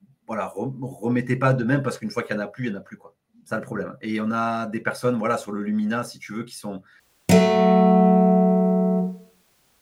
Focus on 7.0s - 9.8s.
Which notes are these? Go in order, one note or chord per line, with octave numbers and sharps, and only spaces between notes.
F#3 A3